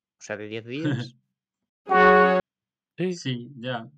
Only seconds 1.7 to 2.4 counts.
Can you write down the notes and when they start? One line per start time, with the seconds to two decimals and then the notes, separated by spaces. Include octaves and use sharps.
1.89 F#3 C#4 F#4 G#4 C#5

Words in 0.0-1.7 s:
O sea, de 10 días.